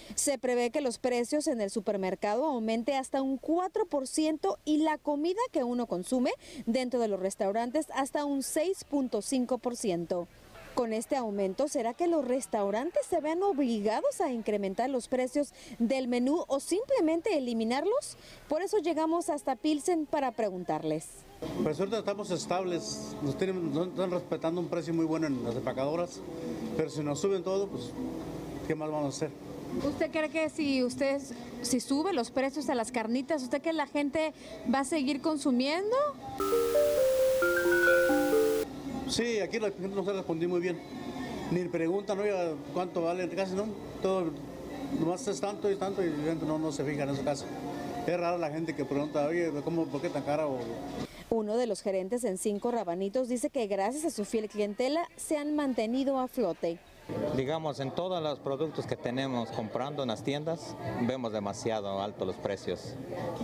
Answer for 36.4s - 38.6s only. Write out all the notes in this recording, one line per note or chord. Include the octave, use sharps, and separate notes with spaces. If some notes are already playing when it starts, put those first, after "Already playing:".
Already playing: D4 G4 D#6 E6
A#4
D5
C5
C5
F4 F6
G6
F4
F#6
F#6
C5 F6
D4
A4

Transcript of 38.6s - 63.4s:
Sí, aquí la gente nos ha respondido muy bien ni preguntan, oiga, cuánto vale, casi no, todo, nomás es tanto y tanto y la gente no, no se fija en ese caso. Es rara la gente que pregunta, oye, ¿cómo, ¿por qué tan cara? Uno de los gerentes en Cinco Rabanitos dice que gracias a su fiel clientela se han mantenido a flote. Digamos, en todos los productos que tenemos comprando en las tiendas, vemos demasiado altos los precios.